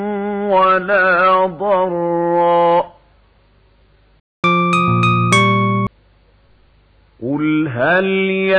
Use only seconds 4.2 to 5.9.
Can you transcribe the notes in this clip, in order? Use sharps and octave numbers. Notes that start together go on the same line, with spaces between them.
F3 D6
D#6
A#2
D#6
G3 C#6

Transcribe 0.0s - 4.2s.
ولا ضرا